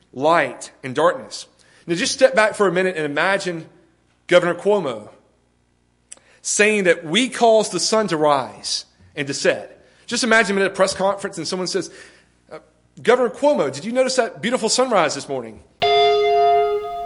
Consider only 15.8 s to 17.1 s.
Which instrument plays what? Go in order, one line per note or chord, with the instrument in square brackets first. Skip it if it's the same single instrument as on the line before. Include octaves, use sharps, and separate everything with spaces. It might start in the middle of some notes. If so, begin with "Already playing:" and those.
[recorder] G#4 [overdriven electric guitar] F5